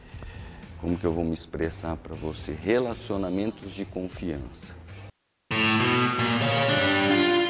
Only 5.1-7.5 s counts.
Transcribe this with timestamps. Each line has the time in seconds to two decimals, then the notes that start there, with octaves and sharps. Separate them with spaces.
5.51 A2
5.80 B2
6.19 A#2
6.42 C#5 F5
6.69 G3 D4
7.11 F4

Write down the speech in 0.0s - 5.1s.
Como que eu vou me expressar para você? Relacionamentos de confiança.